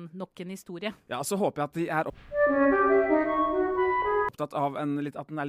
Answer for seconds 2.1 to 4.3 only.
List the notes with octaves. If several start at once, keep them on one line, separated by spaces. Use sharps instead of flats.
D5
C#4
G4
E5
D#4
C#6
F#4
B5
G#4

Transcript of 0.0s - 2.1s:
nok en historie. Ja, Så håper jeg at de er